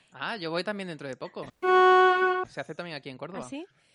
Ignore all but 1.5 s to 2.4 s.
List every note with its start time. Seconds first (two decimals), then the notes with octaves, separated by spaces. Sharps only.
1.65 F#4